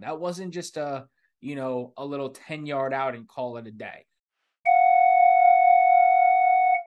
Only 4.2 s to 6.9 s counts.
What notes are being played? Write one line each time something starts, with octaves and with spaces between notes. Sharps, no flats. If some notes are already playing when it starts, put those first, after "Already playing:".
F5 F#5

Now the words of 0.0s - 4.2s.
That wasn't just a, you know, a little 10 yard out and call it a day.